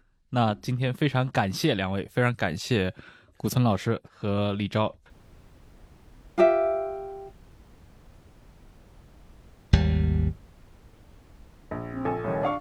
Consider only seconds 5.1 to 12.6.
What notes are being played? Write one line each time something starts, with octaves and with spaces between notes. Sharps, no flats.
F4 G4 E5
G#1 D#2 G3
A#1
C4
A#1 A4 G#5
C2 D#3 C#5
D4 F5 C#6